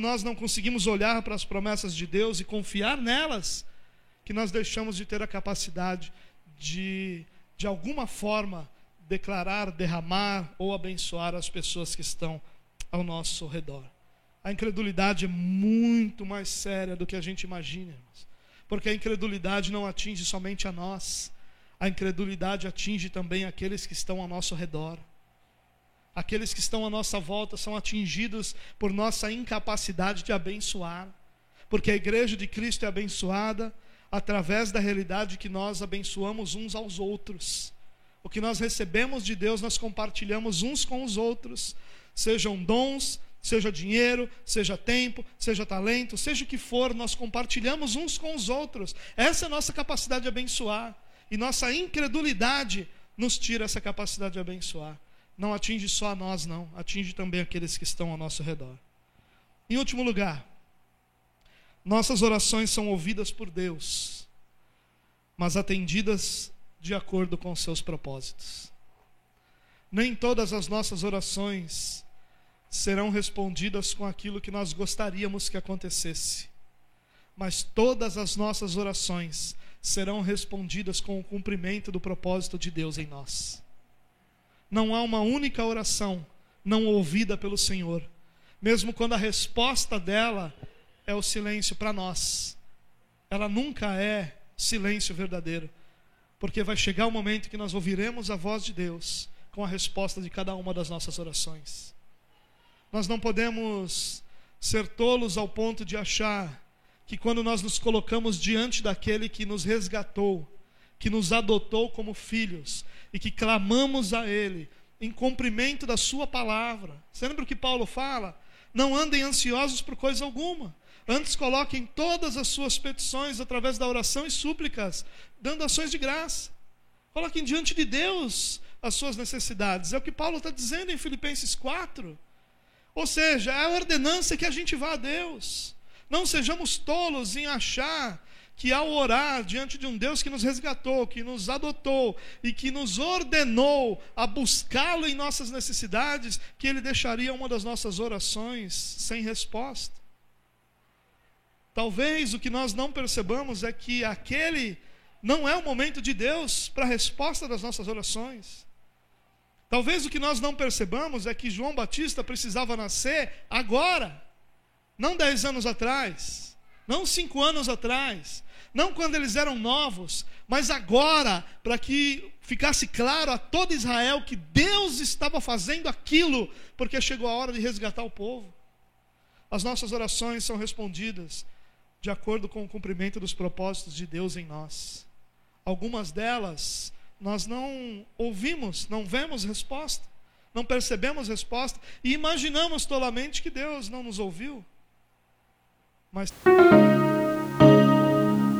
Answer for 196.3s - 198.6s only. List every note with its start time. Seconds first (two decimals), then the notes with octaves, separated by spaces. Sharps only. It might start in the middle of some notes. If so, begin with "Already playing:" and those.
196.46 F#4
196.58 F4
196.71 C#3 G#3 C#4 D#4
197.60 C#3 G#3 C#4 D#4